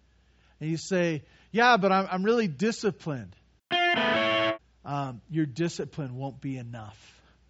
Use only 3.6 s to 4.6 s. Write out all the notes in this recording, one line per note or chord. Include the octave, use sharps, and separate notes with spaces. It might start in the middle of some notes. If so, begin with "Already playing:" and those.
F4
A3 B3
E4 C#5